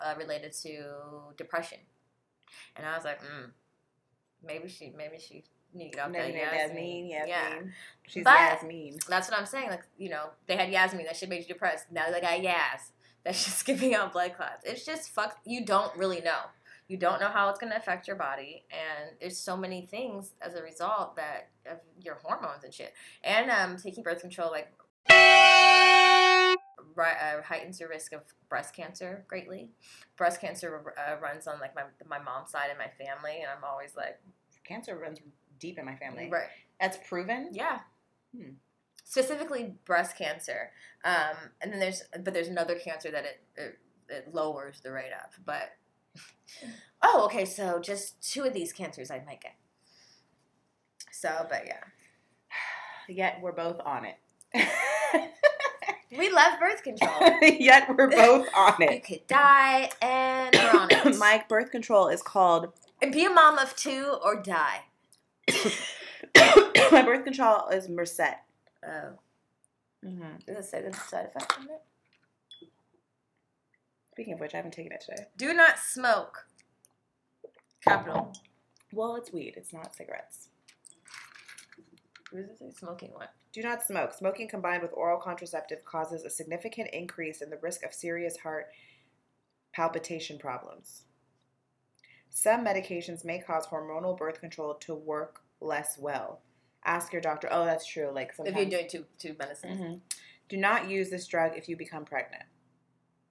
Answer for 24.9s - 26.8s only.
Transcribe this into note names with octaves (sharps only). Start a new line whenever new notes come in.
F#4 E5 G5 F#6